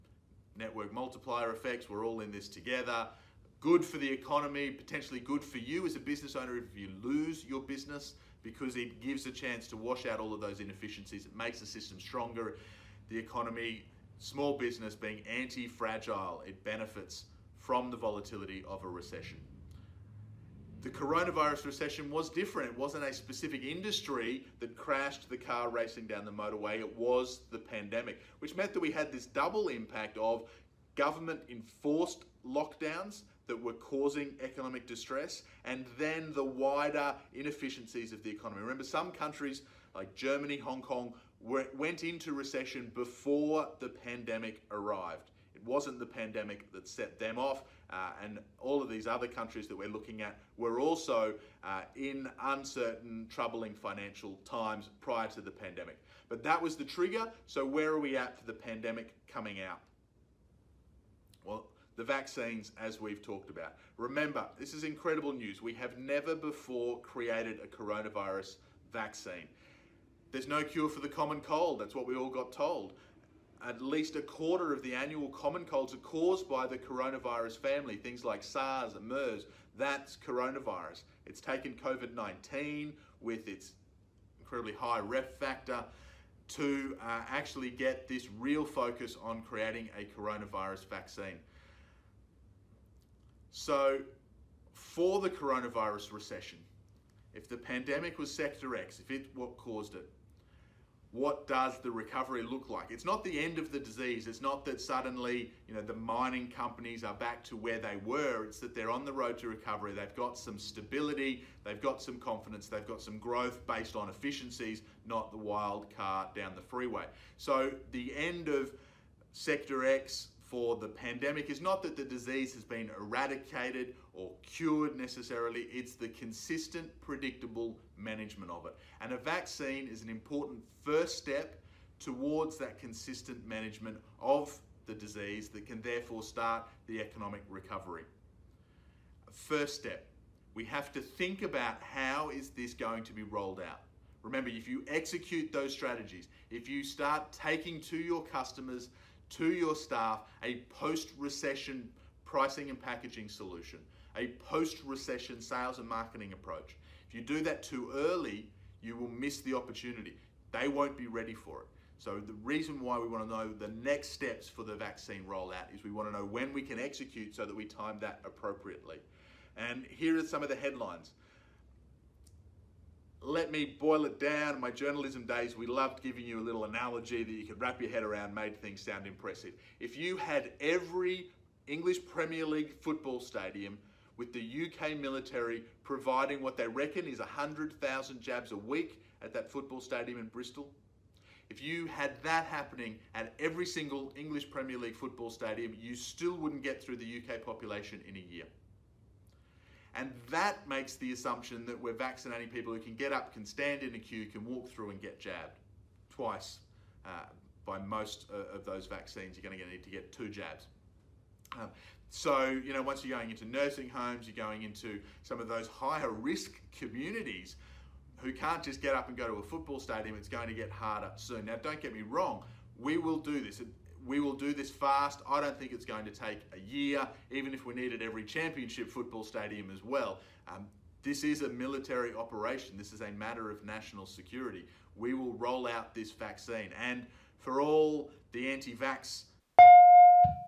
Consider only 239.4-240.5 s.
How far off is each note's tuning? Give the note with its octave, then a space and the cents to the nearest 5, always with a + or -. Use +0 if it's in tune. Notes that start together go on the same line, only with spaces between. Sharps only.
F5 +30